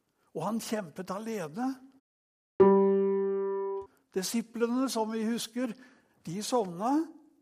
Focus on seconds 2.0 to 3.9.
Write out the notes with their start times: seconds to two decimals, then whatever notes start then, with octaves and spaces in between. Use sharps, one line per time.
2.60 G3